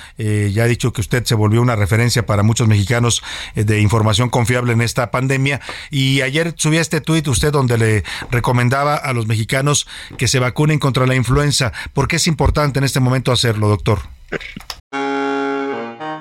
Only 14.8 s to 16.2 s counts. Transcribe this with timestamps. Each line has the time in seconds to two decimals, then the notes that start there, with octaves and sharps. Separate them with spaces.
14.93 C#3
15.73 A#2
16.00 D#3